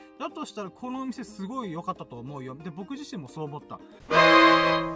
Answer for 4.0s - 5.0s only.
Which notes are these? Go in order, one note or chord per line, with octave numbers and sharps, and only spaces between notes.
E3 E4 C5 C#5 D#5 C6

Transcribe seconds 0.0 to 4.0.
だとしたらこのお店すごい良かったと思うよ。で、僕自身もそう思った。